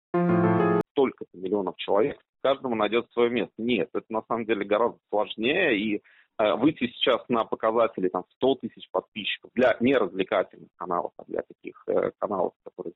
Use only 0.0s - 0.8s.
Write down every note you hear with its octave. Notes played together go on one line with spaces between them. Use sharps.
F3 F4
A2 F4
A2 A4
A2 G#4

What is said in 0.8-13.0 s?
столько-то миллионов человек, каждому найдет свое место. Нет, это на самом деле гораздо сложнее, и Э, выйти сейчас на показатели там 100 тысяч подписчиков для неразвлекательных каналов, а для таких э, каналов, которые